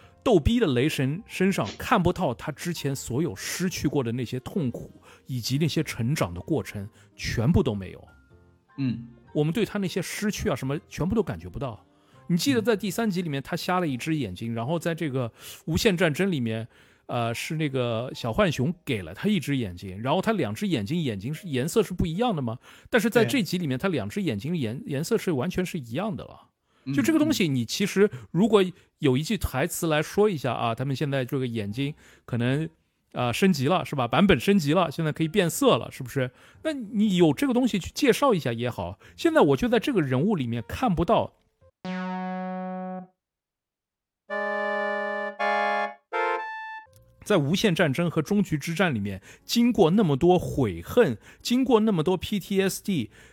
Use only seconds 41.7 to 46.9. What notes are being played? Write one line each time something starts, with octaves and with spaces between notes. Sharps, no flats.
F#3
G#3 D5
G#3 D5 F5 G#5 C#6
F4 A4 A#4 C5 F5
A5